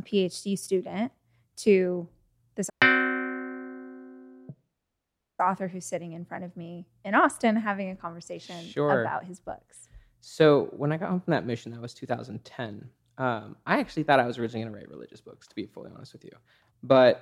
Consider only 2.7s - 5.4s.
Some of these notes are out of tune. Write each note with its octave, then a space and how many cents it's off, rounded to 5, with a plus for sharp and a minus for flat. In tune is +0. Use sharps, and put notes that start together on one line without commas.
C4 -15 F#4 +0 D5 +0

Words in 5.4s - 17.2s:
author who's sitting in front of me in Austin having a conversation sure. about his books. So when I got home from that mission, that was 2010. Um, I actually thought I was originally going to write religious books, to be fully honest with you. But